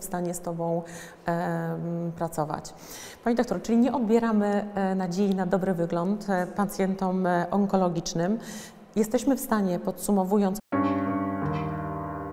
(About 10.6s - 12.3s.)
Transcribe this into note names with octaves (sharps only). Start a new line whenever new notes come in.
G2 C#4
G2
D#2